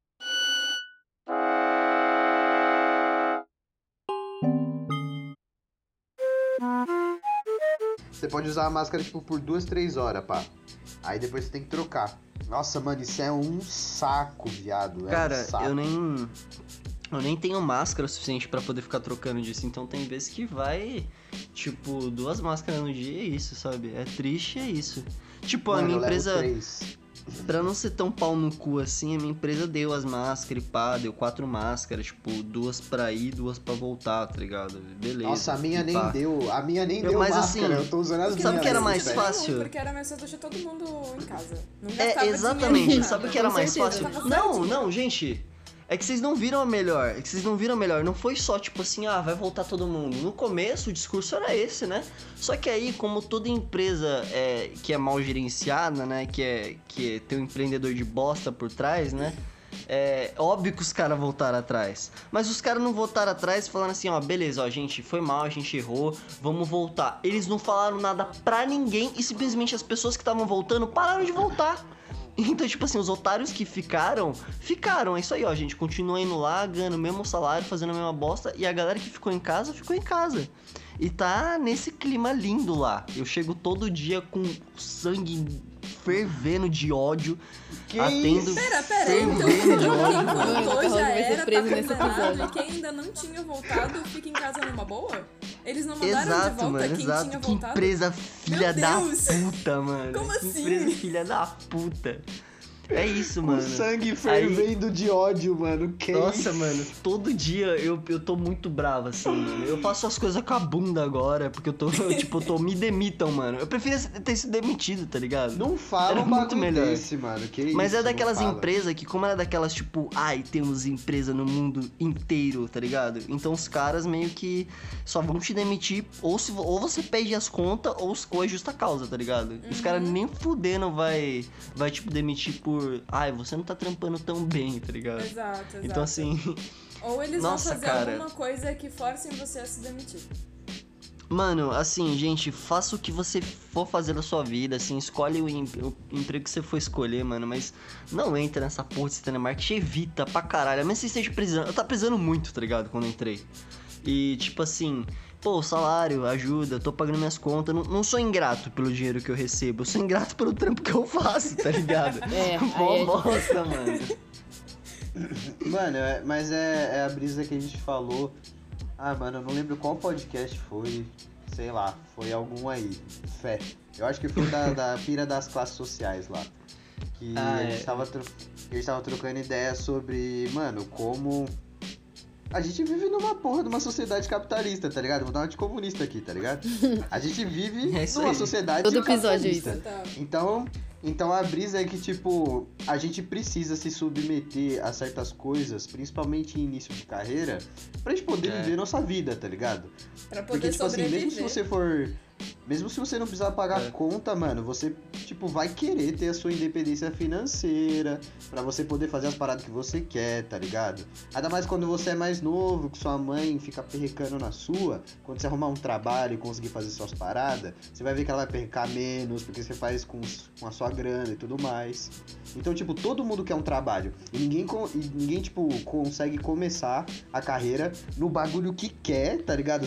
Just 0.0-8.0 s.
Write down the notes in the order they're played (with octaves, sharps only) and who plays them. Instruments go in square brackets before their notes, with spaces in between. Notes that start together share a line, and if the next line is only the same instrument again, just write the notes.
[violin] F#6
[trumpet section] C4 E4 G#4 D5 F5 F#5
[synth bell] G4 G#5 C6 F7
D#3 B3 C4 D5
D3 C#4 D#6 C7 G7
[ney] C5
B3
F4
G#5
A4
D#5
A4